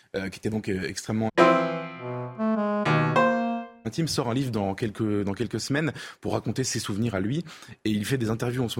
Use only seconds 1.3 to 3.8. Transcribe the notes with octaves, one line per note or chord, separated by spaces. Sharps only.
E3 F3 C4 E4
B2
A3
G#3
D#2 B2
A#3 C5